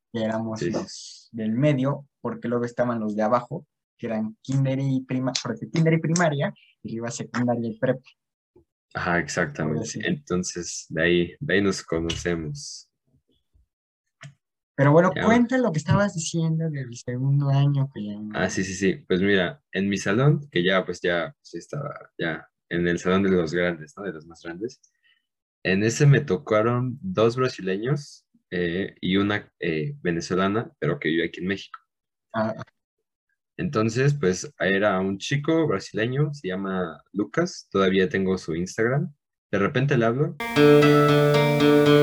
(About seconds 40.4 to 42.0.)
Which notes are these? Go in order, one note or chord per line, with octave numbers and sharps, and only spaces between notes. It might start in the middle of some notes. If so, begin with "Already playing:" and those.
Already playing: A#3
D3
D3 E5
D3
A#3
D3
D3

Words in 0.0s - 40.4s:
que éramos Sí. los del medio, porque luego estaban los de abajo, que eran kinder y prima, porque kinder y primaria, y iba secundaria y prepa. ajá, exactamente. sí. Entonces, de ahí, de ahí nos conocemos. Pero bueno, Ya. cuenta lo que estabas diciendo del segundo año que ya... Ah, sí, sí, sí. Pues mira, en mi salón, que ya, pues ya, pues estaba ya en el salón de los grandes, ¿no? De los más grandes. En ese me tocaron dos brasileños eh, y una eh, venezolana, pero que vive aquí en México. Ah, Entonces, pues era un chico brasileño, se llama Lucas, todavía tengo su Instagram. De repente le hablo,